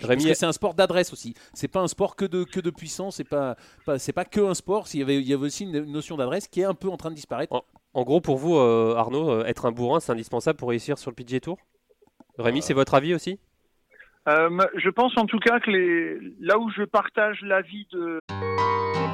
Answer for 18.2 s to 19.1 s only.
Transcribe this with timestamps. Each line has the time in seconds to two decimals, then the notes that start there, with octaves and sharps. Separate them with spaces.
18.29 G2
18.42 A#4 C#6
18.58 D#4 F4 B5
18.94 E3 C4 C#4